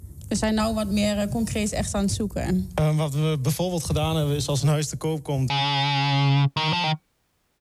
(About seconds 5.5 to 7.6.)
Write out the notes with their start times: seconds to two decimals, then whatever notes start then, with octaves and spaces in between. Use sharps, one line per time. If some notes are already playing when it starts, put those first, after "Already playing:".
Already playing: C#3
6.57 D#3
6.73 F3
6.84 D#3